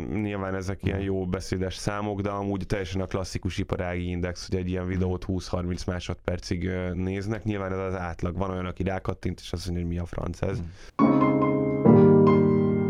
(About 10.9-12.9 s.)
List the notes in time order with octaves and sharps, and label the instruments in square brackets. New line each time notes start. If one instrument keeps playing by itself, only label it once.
[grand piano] C#3 G#3 C4 D#4 C#6
C6
C6
G#2 D#3 G3 A#3
C6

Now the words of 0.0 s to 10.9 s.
nyilván ezek ilyen jó beszédes számok, de amúgy teljesen a klasszikus iparági index, hogy egy ilyen videót 20-30 másodpercig néznek, nyilván ez az átlag. Van olyan, aki rákattint, és azt mondja, hogy mi a franc ez, mm.